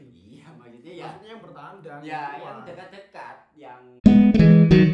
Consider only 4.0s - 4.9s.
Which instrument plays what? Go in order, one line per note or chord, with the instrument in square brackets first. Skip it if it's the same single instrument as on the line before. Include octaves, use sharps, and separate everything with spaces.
[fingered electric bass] G#3 B3
A3
E3 G#3
D#3 F#3